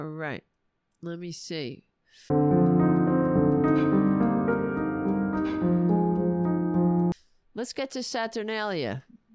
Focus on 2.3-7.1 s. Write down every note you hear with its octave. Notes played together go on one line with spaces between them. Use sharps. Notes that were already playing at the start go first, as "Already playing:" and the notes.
Already playing: D3 C4
F3
D#4
C4
D3
D#4
G3
A#3
A#4
D#4
G3
D#4
F3
G#3
F3
D#4
F3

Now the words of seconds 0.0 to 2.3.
right. Let me see.